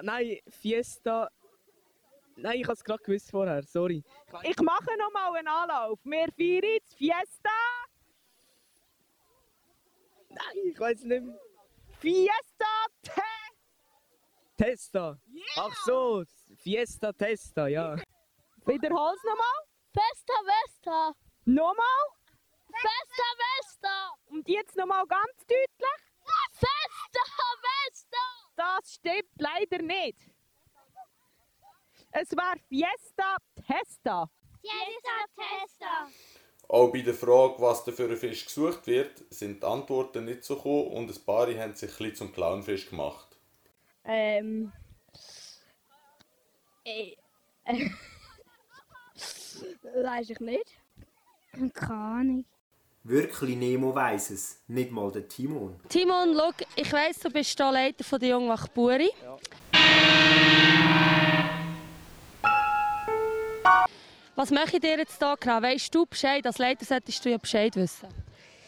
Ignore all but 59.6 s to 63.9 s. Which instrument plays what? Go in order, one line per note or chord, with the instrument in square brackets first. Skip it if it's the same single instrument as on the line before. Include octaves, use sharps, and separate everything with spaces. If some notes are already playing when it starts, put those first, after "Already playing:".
[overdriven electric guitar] E3 D#4
[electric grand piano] G#5 E6 F6 E7
A4
F#5 A#5 C#6 D6 F6 F#6